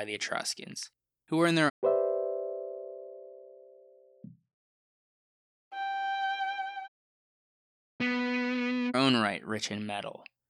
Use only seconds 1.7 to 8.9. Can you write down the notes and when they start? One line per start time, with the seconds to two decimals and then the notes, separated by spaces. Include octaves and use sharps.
1.83 G4 B4 C5 D5 E5
5.74 G5
8.01 B3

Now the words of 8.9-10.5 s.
own right rich in metal